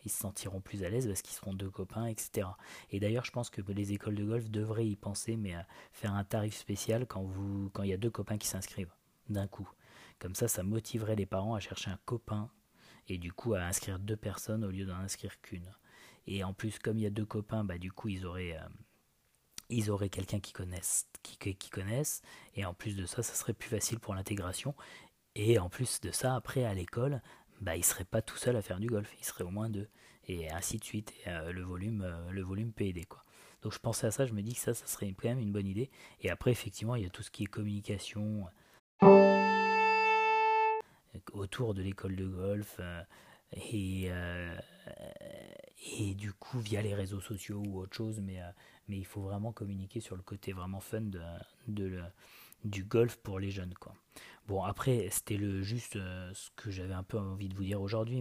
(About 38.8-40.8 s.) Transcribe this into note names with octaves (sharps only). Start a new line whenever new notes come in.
G3 A4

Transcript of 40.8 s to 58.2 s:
euh, autour de l'école de golf et et du coup via les réseaux sociaux ou autre chose, mais mais il faut vraiment communiquer sur le côté vraiment fun de, de du golf pour les jeunes quoi. Bon après c'était le juste ce que j'avais un peu envie de vous dire aujourd'hui,